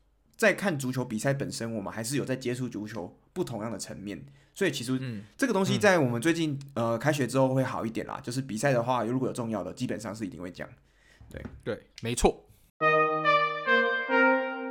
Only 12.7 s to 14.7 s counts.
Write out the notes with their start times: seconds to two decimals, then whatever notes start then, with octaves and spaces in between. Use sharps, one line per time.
12.81 D#3 D#5
13.24 D5
13.67 A#3 C5
14.09 C4 A#4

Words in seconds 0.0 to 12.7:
在看足球比赛本身，我们还是有在接触足球不同样的层面，所以其实这个东西在我们最近、嗯、呃开学之后会好一点啦。就是比赛的话，如果有重要的，基本上是一定会讲。对对，没错，